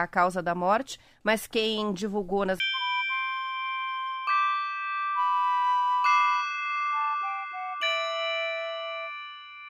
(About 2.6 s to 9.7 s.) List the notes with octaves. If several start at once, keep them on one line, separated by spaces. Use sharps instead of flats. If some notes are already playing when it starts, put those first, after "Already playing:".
Already playing: G6 D7 G7
C6
B5
C6
D6 G6 B6
B5
D6 F#6 C7 E7
A5
G5
F#5
E5 A6 D7 F#7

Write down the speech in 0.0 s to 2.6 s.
a causa da morte, mas quem divulgou nas